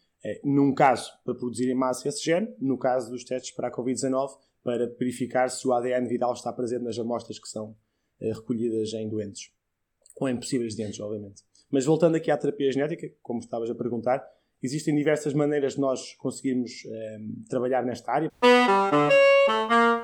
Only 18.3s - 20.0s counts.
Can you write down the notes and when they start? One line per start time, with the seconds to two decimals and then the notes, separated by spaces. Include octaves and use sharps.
18.43 B3
18.67 G3
18.91 D3
19.09 C#5
19.48 A3
19.70 A#3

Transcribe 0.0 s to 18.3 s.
eh, num caso para produzir em massa esse gene, no caso dos testes para a Covid-19, para verificar se o ADN viral está presente nas amostras que são eh, recolhidas em doentes. Ou em possíveis doentes, obviamente. Mas voltando aqui à terapia genética, como estavas a perguntar, existem diversas maneiras de nós conseguirmos eh, trabalhar nesta área.